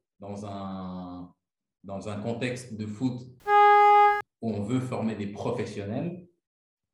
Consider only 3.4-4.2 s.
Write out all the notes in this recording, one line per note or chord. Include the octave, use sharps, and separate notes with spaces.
G#4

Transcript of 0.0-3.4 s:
dans un, dans un contexte de foot